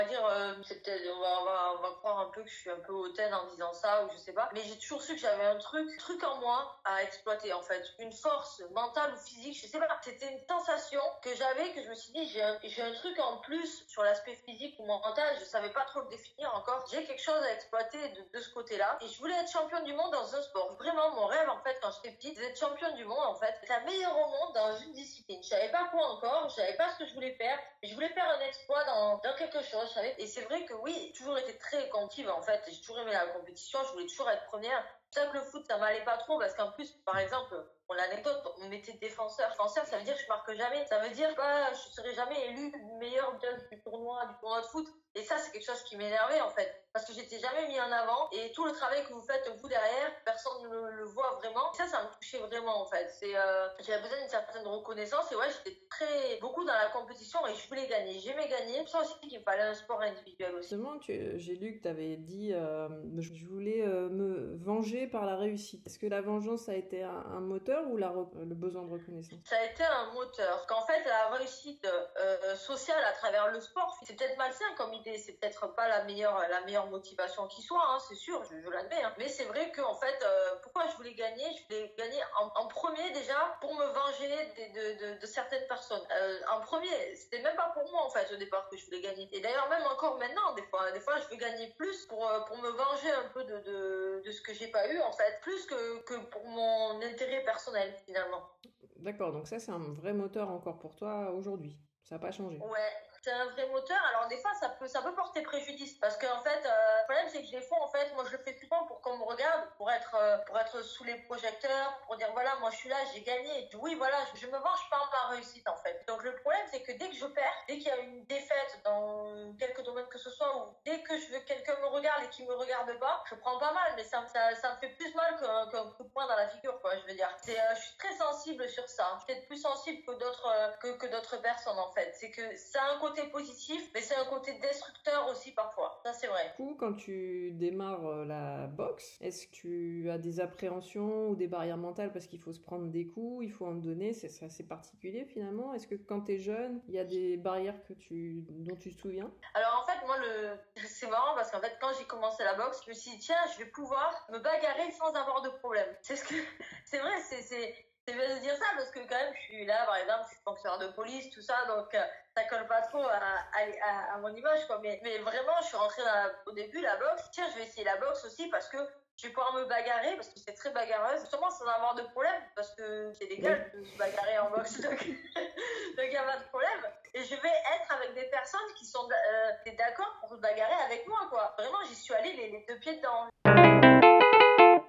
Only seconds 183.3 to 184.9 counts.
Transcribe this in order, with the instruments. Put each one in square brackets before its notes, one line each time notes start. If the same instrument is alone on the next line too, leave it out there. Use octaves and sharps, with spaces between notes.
[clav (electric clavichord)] C2 C3 G#3
F4
E4 G#4
C4 E4
F4 A4
G#4 B4
A4
G#4 B4
F4 A4